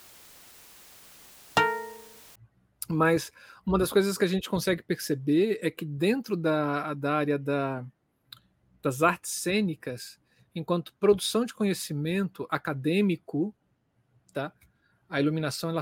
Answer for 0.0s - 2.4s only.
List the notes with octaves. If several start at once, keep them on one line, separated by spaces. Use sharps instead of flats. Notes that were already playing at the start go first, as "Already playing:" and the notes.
A3 A#4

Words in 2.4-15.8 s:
Mas uma das coisas que a gente consegue perceber é que dentro da, da área da, das artes cênicas, enquanto produção de conhecimento acadêmico, tá? A iluminação ela